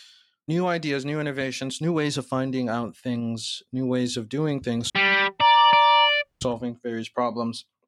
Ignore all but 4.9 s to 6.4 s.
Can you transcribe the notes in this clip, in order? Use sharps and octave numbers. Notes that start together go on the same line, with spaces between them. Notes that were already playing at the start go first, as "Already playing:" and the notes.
G3
D5 A#5
D5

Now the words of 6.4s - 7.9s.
solving various problems